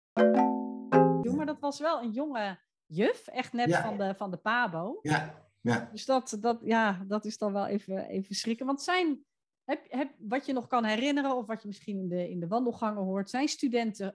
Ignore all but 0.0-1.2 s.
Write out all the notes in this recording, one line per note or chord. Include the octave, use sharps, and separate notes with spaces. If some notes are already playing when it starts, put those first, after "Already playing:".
A3 F#4 B4 D5
C4 F#5 A5
E3 C4 G4 G#4 C5 G#5